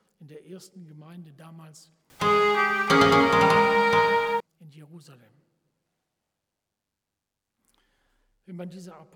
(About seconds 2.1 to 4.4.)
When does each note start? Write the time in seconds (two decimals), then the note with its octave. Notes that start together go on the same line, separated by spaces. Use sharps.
2.21 G#3 G#4
2.57 G4
2.89 A#3 C#4 G#4
3.01 A#3 C#4
3.12 A#3 C#4
3.24 A#4
3.32 G#3
3.41 G3
3.50 G#3
3.93 G#3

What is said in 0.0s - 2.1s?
in der ersten Gemeinde damals